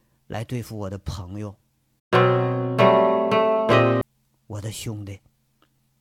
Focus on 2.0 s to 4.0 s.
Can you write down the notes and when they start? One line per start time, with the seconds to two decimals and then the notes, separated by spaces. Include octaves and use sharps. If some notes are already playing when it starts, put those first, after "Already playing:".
2.13 B2 F#3 C4
2.78 F#3 G3 A3
3.31 A3
3.69 A#2 C4 G4 D#5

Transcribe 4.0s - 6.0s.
我的兄弟。